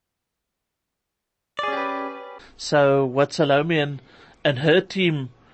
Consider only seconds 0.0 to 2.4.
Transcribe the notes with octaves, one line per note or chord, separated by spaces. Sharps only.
C#4 G4 G#4 B4 D5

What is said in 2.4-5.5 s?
So what Salome and, and her team